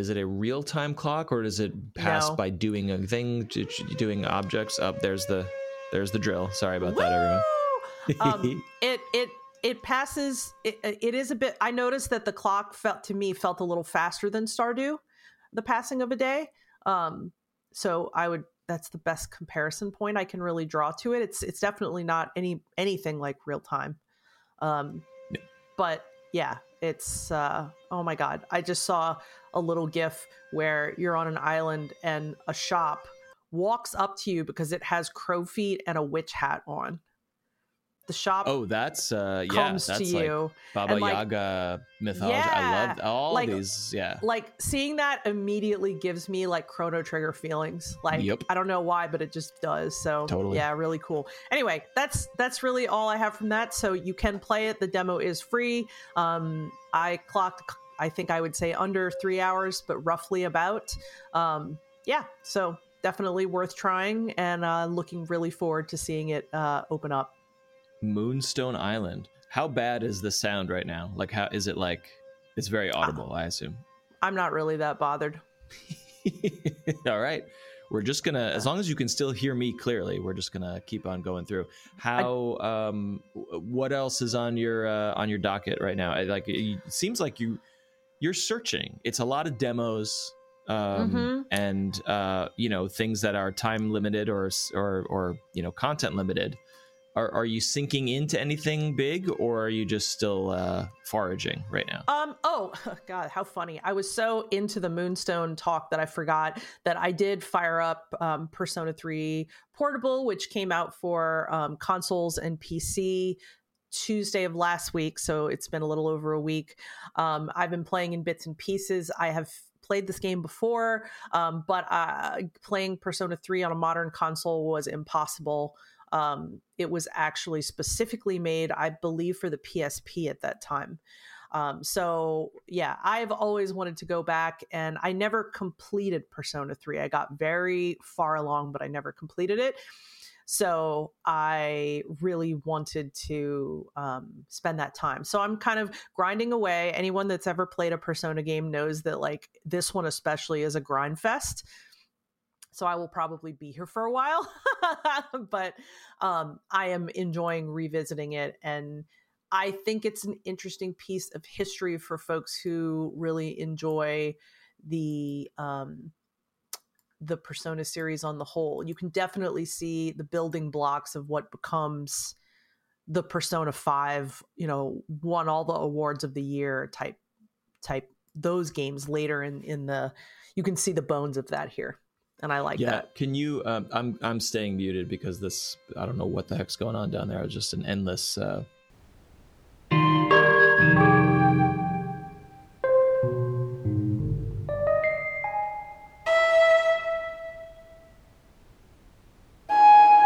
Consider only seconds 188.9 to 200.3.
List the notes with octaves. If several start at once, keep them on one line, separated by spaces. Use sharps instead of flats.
D#3 G3 F4 C6
G4 A#4 D5 G#6
C2 F2 D#3
G4 G#4 G5
C5
B2
G#2
G1
D5
D#5
C7
G#5
E5
G#5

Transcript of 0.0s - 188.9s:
Is it a real time clock or does it pass No. by doing a thing, doing objects? Up there's the there's the drill. Sorry about that, everyone. Um, it it it passes. It, it is a bit. I noticed that the clock felt to me felt a little faster than Stardew, the passing of a day. Um, so I would. That's the best comparison point I can really draw to it. It's it's definitely not any anything like real time. Um, but yeah, it's uh, oh my god! I just saw a little GIF where you're on an island and a shop walks up to you because it has crow feet and a witch hat on. The shop Oh, that's uh yeah, comes that's to like you. Baba and, like- Yaga mythology. I love all like- these. Yeah. Like seeing that immediately gives me like Chrono Trigger feelings. Like Yep. I don't know why, but it just does. So Totally. yeah, really cool. Anyway, that's that's really all I have from that. So you can play it. The demo is free. Um, I clocked. I think I would say under three hours, but roughly about. Um, yeah, so definitely worth trying, and uh, looking really forward to seeing it uh, open up. Moonstone Island. How bad is the sound right now? Like how is it like it's very audible, I assume. I'm not really that bothered. All right. We're just gonna as long as you can still hear me clearly, we're just gonna keep on going through. How um what else is on your uh, on your docket right now? I, like it seems like you you're searching. It's a lot of demos um Mhm. and uh you know things that are time limited or or or you know content limited. Are, are you sinking into anything big or are you just still uh, foraging right now? Um. Oh God, how funny! I was so into the Moonstone talk that I forgot that I did fire up um, Persona Three Portable, which came out for um, consoles and PC Tuesday of last week. So it's been a little over a week. Um, I've been playing in bits and pieces. I have played this game before, um, but uh, playing Persona Three on a modern console was impossible. Um, it was actually specifically made, I believe, for the PSP at that time. Um, so yeah, I've always wanted to go back, and I never completed Persona Three. I got very far along, but I never completed it. So I really wanted to um, spend that time. So I'm kind of grinding away. Anyone that's ever played a Persona game knows that like this one especially is a grind fest so I will probably be here for a while. but um, I am enjoying revisiting it, and I think it's an interesting piece of history for folks who really enjoy the um, the Persona series on the whole. You can definitely see the building blocks of what becomes the Persona Five. You know, won all the awards of the year type type those games later in in the. You can see the bones of that here and I like yeah, that. can you? Um, I'm I'm staying muted because this I don't know what the heck's going on down there. It's just an endless uh,